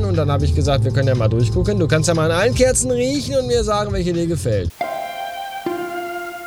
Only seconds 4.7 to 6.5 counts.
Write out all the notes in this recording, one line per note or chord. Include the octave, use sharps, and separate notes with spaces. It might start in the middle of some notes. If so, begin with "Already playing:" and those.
C5 E5 F5 G5
F4 F5